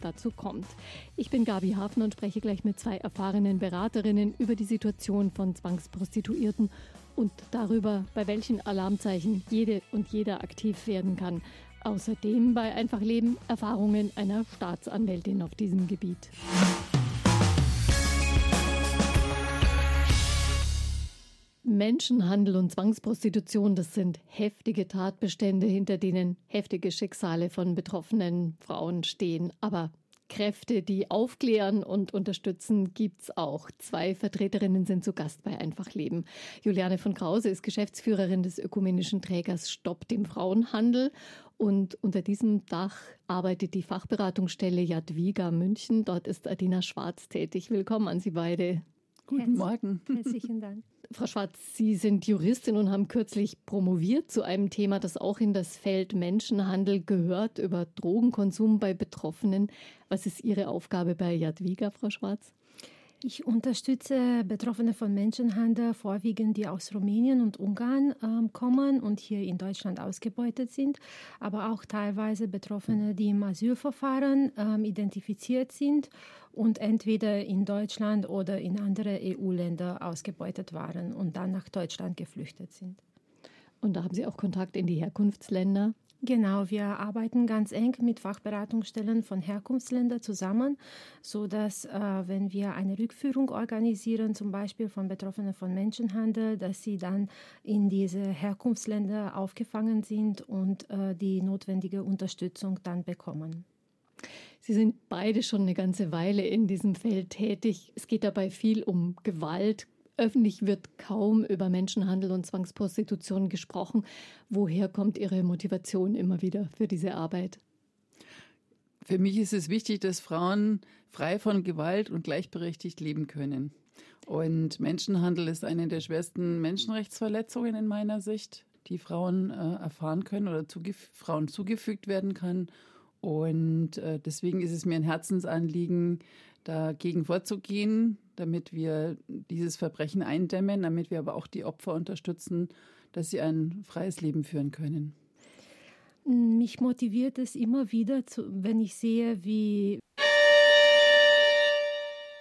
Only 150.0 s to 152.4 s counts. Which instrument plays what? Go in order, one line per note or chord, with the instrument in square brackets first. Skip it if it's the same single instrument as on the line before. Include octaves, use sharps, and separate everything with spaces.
[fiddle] D5 A#5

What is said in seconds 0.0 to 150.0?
dazu kommt. Ich bin Gabi Hafen und spreche gleich mit zwei erfahrenen Beraterinnen über die Situation von Zwangsprostituierten und darüber, bei welchen Alarmzeichen jede und jeder aktiv werden kann. Außerdem bei Einfach Leben Erfahrungen einer Staatsanwältin auf diesem Gebiet. Menschenhandel und Zwangsprostitution, das sind heftige Tatbestände, hinter denen heftige Schicksale von betroffenen Frauen stehen. Aber Kräfte, die aufklären und unterstützen, gibt's auch. Zwei Vertreterinnen sind zu Gast bei Einfach Leben. Juliane von Krause ist Geschäftsführerin des ökumenischen Trägers Stopp dem Frauenhandel und unter diesem Dach arbeitet die Fachberatungsstelle Jadwiga München. Dort ist Adina Schwarz tätig. Willkommen an Sie beide. Guten Morgen. Herzlichen Dank. Frau Schwarz, Sie sind Juristin und haben kürzlich promoviert zu einem Thema, das auch in das Feld Menschenhandel gehört, über Drogenkonsum bei Betroffenen. Was ist Ihre Aufgabe bei Jadwiga, Frau Schwarz? Ich unterstütze Betroffene von Menschenhandel, vorwiegend die aus Rumänien und Ungarn ähm, kommen und hier in Deutschland ausgebeutet sind, aber auch teilweise Betroffene, die im Asylverfahren ähm, identifiziert sind und entweder in Deutschland oder in andere EU-Länder ausgebeutet waren und dann nach Deutschland geflüchtet sind. Und da haben Sie auch Kontakt in die Herkunftsländer? Genau, wir arbeiten ganz eng mit Fachberatungsstellen von Herkunftsländern zusammen, so dass äh, wenn wir eine Rückführung organisieren, zum Beispiel von Betroffenen von Menschenhandel, dass sie dann in diese Herkunftsländer aufgefangen sind und äh, die notwendige Unterstützung dann bekommen. Sie sind beide schon eine ganze Weile in diesem Feld tätig. Es geht dabei viel um Gewalt, Öffentlich wird kaum über Menschenhandel und Zwangsprostitution gesprochen. Woher kommt Ihre Motivation immer wieder für diese Arbeit? Für mich ist es wichtig, dass Frauen frei von Gewalt und gleichberechtigt leben können. Und Menschenhandel ist eine der schwersten Menschenrechtsverletzungen in meiner Sicht, die Frauen äh, erfahren können oder zugef Frauen zugefügt werden kann. Und äh, deswegen ist es mir ein Herzensanliegen, dagegen vorzugehen, damit wir dieses Verbrechen eindämmen, damit wir aber auch die Opfer unterstützen, dass sie ein freies Leben führen können. Mich motiviert es immer wieder, wenn ich sehe, wie,